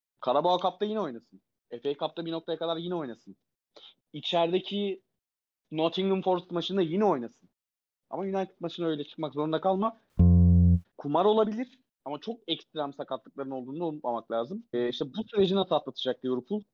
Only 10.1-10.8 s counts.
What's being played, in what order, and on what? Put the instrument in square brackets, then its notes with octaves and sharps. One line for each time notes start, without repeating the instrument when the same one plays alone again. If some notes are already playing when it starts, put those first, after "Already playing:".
[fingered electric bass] F2